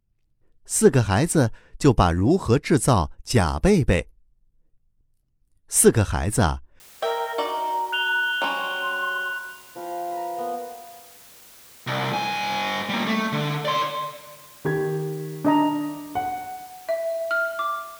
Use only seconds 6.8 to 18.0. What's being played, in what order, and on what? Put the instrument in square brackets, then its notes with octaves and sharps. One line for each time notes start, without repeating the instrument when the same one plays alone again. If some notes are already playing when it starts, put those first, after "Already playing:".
[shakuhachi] A#4 [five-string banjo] E5 G5
[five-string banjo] D#4 F#4 D5 [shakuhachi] A#5
[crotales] F#6 F7 G7
[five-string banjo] F#3 G3 C#4 [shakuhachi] C6
[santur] F3 B4 F5 G5
A#5 B5
A#3 B3
[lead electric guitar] C2
G2 G#5
G3 A#3
A3
D3
D5 C6
[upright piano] D#3 G4 G#6
[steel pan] D4 D#5 A#5
[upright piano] F#5
[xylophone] E5
F6
D6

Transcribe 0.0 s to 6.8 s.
四个孩子就把如何制造假贝贝。四个孩子啊，